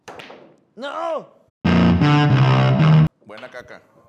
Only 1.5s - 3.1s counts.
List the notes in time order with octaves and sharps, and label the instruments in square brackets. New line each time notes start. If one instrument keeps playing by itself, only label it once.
[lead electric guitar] F2 A#3
D3
C2
D#2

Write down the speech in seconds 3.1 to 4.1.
Buena caca.